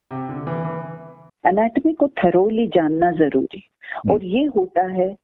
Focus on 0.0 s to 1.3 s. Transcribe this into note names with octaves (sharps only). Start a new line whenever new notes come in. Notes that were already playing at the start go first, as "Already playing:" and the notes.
C3
D3
E3
E3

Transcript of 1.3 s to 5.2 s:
अनाटमी को थरोली जानना ज़रूरी। हम्म। और ये होता है